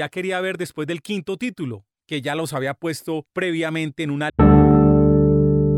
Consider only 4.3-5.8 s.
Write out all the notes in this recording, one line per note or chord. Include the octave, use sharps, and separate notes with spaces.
D2 D3 G3 A4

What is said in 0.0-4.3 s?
ya quería ver después del quinto título, que ya los había puesto previamente en una